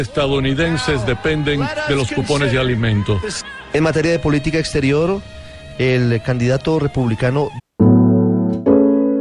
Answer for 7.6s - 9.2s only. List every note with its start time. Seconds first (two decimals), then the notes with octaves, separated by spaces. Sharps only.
7.80 A2 F#3 B3
8.66 A3 C#4 G#4 B4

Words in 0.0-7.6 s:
estadounidenses dependen de los cupones de alimentos. En materia de política exterior, el candidato republicano